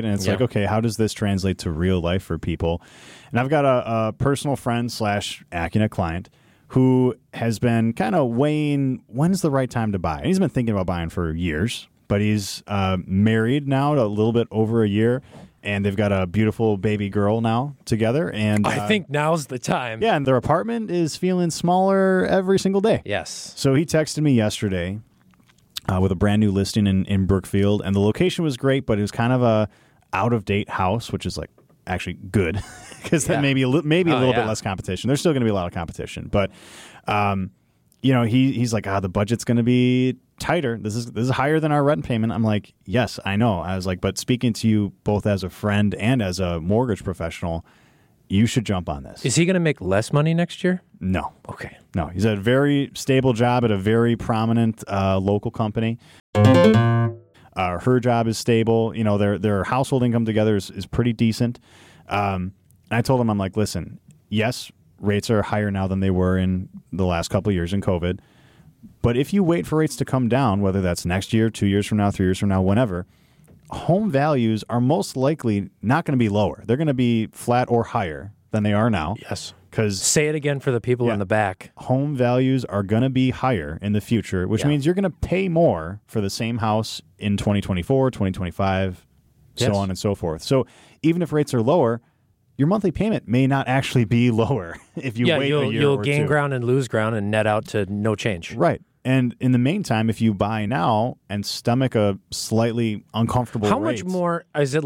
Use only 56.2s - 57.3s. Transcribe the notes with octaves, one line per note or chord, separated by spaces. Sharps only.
G#2
C3
F3
A3
A#2